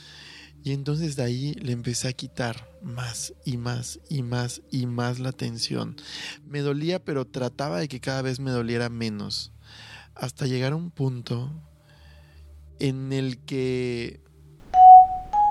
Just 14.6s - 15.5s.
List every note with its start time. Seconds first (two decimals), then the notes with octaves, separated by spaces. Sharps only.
14.74 F#5
15.33 G#5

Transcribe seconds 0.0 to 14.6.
Y entonces de ahí le empecé a quitar más y más y más y más la tensión. Me dolía, pero trataba de que cada vez me doliera menos. Hasta llegar a un punto en el que